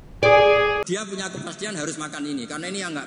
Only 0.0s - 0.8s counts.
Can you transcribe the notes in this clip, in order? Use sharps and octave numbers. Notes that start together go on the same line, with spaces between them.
G#4 D5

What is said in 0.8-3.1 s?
Dia punya kepastian harus makan ini karena ini yang nggak